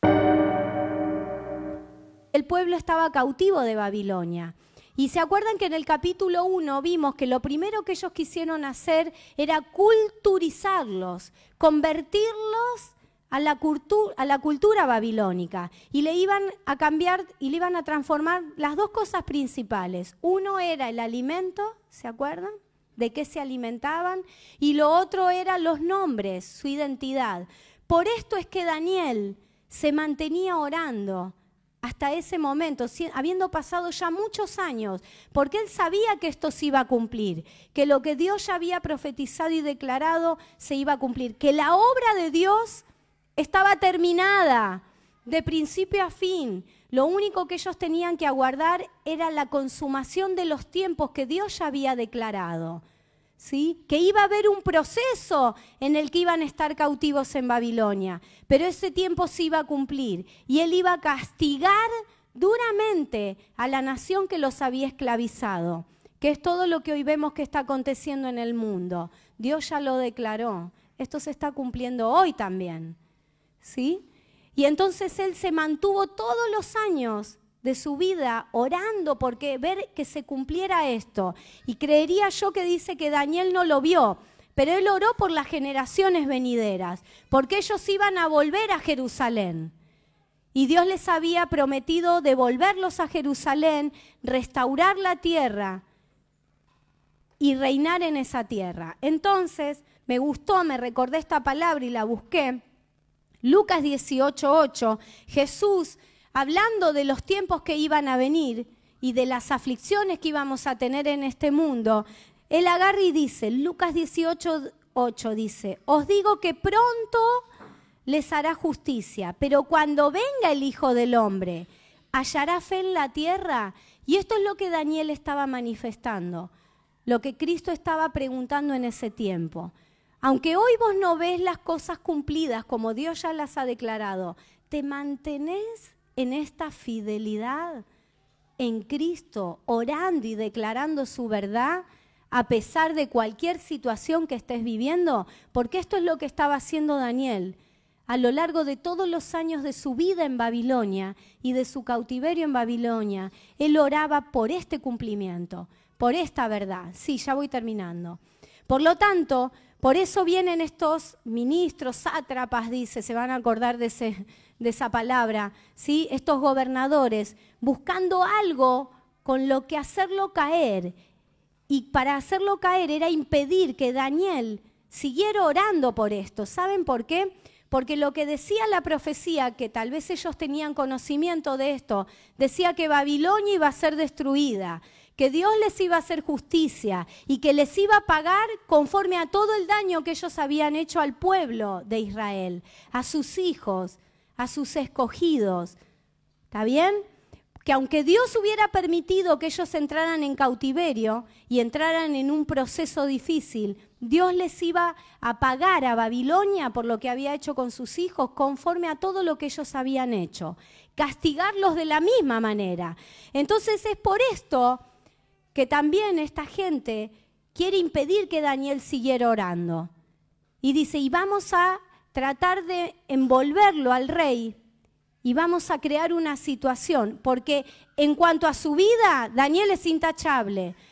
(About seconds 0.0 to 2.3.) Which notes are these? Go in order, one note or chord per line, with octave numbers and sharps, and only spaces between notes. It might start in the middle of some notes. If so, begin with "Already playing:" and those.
B1 G#2 D4 G4 F#5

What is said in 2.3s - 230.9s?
el pueblo estaba cautivo de Babilonia. Y se acuerdan que en el capítulo 1 vimos que lo primero que ellos quisieron hacer era culturizarlos, convertirlos a la, a la cultura babilónica y le iban a cambiar y le iban a transformar las dos cosas principales. Uno era el alimento, ¿se acuerdan? De qué se alimentaban. Y lo otro era los nombres, su identidad. Por esto es que Daniel se mantenía orando hasta ese momento, habiendo pasado ya muchos años, porque él sabía que esto se iba a cumplir, que lo que Dios ya había profetizado y declarado se iba a cumplir, que la obra de Dios estaba terminada de principio a fin. Lo único que ellos tenían que aguardar era la consumación de los tiempos que Dios ya había declarado. ¿Sí? Que iba a haber un proceso en el que iban a estar cautivos en Babilonia, pero ese tiempo se iba a cumplir y él iba a castigar duramente a la nación que los había esclavizado, que es todo lo que hoy vemos que está aconteciendo en el mundo. Dios ya lo declaró. Esto se está cumpliendo hoy también. ¿Sí? Y entonces él se mantuvo todos los años de su vida orando porque ver que se cumpliera esto. Y creería yo que dice que Daniel no lo vio, pero él oró por las generaciones venideras, porque ellos iban a volver a Jerusalén. Y Dios les había prometido devolverlos a Jerusalén, restaurar la tierra y reinar en esa tierra. Entonces, me gustó, me recordé esta palabra y la busqué Lucas 18:8, Jesús, hablando de los tiempos que iban a venir y de las aflicciones que íbamos a tener en este mundo, él agarra y dice, Lucas 18:8 dice, os digo que pronto les hará justicia, pero cuando venga el Hijo del Hombre, hallará fe en la tierra. Y esto es lo que Daniel estaba manifestando, lo que Cristo estaba preguntando en ese tiempo. Aunque hoy vos no ves las cosas cumplidas como Dios ya las ha declarado, ¿te mantenés en esta fidelidad en Cristo, orando y declarando su verdad? a pesar de cualquier situación que estés viviendo, porque esto es lo que estaba haciendo Daniel a lo largo de todos los años de su vida en Babilonia y de su cautiverio en Babilonia. Él oraba por este cumplimiento, por esta verdad. Sí, ya voy terminando. Por lo tanto, por eso vienen estos ministros, sátrapas, dice, se van a acordar de, de esa palabra, ¿sí? estos gobernadores, buscando algo con lo que hacerlo caer y para hacerlo caer era impedir que Daniel siguiera orando por esto. ¿Saben por qué? Porque lo que decía la profecía, que tal vez ellos tenían conocimiento de esto, decía que Babilonia iba a ser destruida, que Dios les iba a hacer justicia y que les iba a pagar conforme a todo el daño que ellos habían hecho al pueblo de Israel, a sus hijos, a sus escogidos. ¿Está bien? que aunque Dios hubiera permitido que ellos entraran en cautiverio y entraran en un proceso difícil, Dios les iba a pagar a Babilonia por lo que había hecho con sus hijos conforme a todo lo que ellos habían hecho, castigarlos de la misma manera. Entonces es por esto que también esta gente quiere impedir que Daniel siguiera orando. Y dice, y vamos a tratar de envolverlo al rey y vamos a crear una situación, porque en cuanto a su vida, Daniel es intachable.